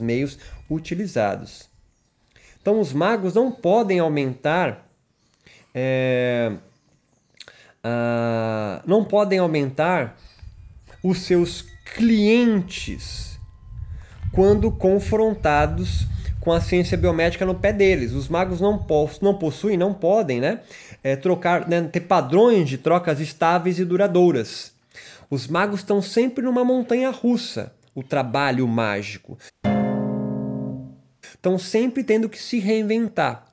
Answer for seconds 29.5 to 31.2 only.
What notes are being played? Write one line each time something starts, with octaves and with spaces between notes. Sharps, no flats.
D2 C3 G#3 D5 F5